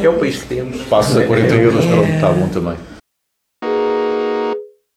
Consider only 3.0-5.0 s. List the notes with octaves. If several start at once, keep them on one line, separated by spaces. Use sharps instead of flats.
A#3 D#4 F#4 G#4 B4